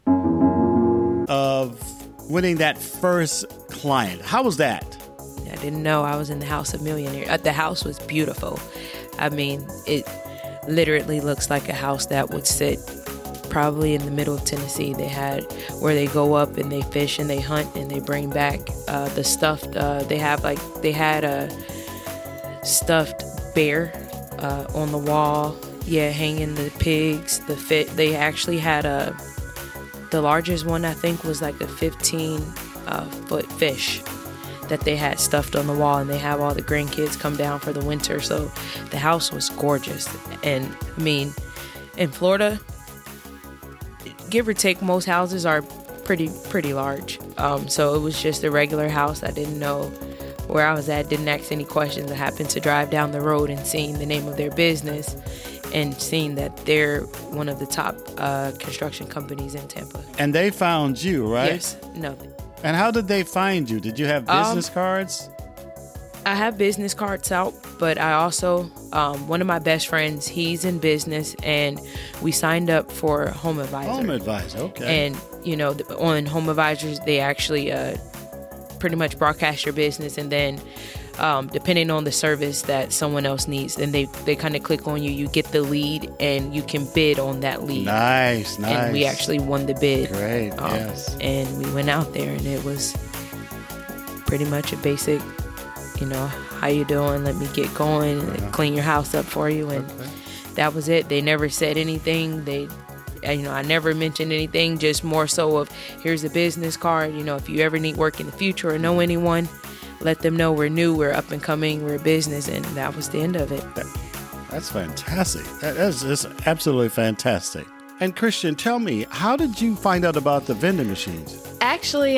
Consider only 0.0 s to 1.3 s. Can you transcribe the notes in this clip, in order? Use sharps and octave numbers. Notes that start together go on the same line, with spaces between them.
F#2
E2
F#2
A#2
A#2